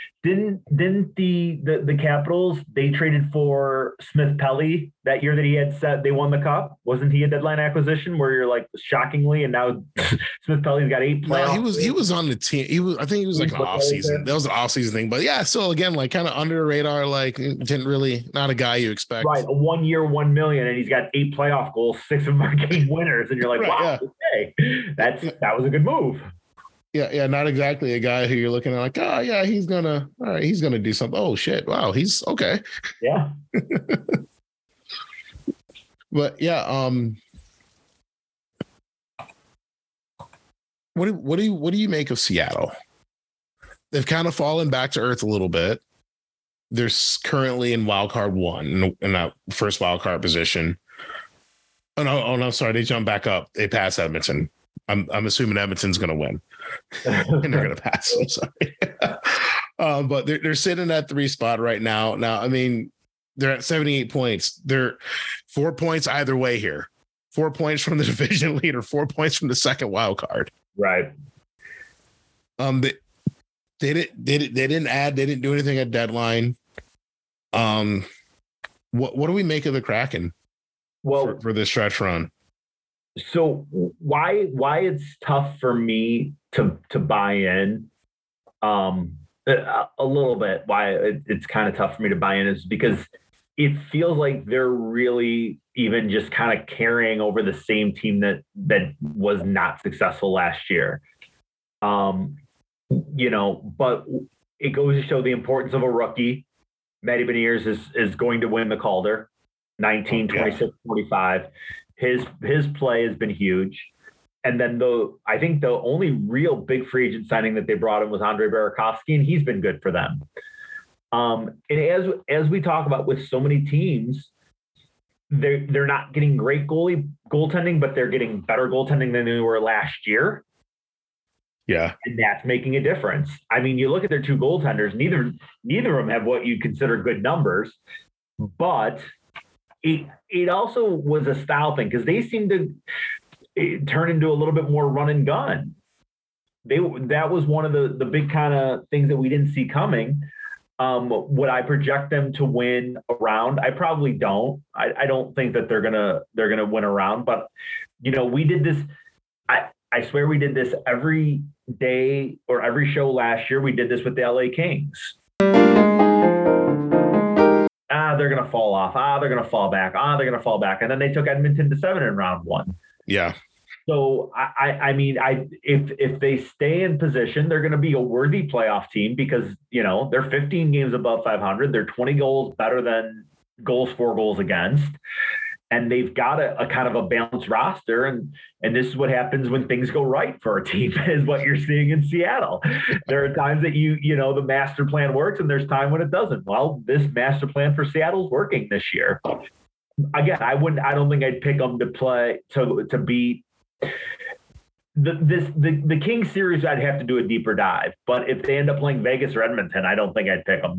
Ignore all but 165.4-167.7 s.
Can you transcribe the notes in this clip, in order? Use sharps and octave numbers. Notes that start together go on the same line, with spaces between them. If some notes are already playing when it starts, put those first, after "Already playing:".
Already playing: G3
A#3 D4 F4
G#3
D#4 G#4
F3
C4 D#4 A#4
D3
F3 A#3 D#4
G#3
D#4 G4 A#4